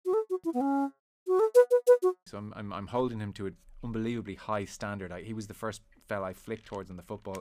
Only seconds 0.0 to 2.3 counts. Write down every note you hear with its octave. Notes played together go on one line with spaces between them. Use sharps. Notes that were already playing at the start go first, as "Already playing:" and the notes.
F#4
A4
F#4
E4
B3
C#4
F#4
A4
B4
B4
B4
F#4